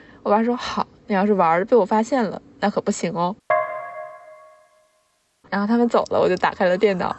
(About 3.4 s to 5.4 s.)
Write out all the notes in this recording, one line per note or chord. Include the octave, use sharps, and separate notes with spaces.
D#5 F5 C6 C#6 G#6 C7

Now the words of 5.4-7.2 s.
然后他们走了，我就打开了电脑，